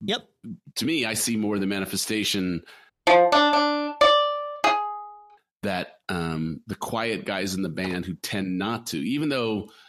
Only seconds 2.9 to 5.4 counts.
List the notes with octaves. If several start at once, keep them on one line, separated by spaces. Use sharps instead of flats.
F3
D4
D4
D5
G#4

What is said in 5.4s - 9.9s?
that um, the quiet guys in the band who tend not to, even though